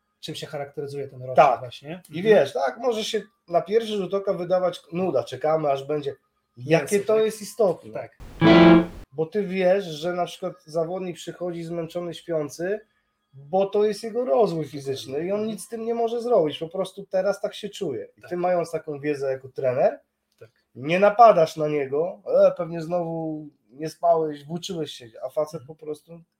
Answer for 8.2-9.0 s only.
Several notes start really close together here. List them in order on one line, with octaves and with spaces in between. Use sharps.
E3 A3 E4 F3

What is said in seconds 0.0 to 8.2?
Czym się charakteryzuje ten rocznik Tak. właśnie? I wiesz, tak, może się na pierwszy rzut oka wydawać nuda, czekamy aż będzie. Jakie to tak? jest istotne? Tak.